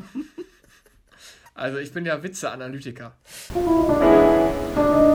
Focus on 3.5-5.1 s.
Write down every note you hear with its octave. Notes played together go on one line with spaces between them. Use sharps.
F4
E4
D#4
D4
E3 G#3 B3 C#4 E4 G#4
D4
D#4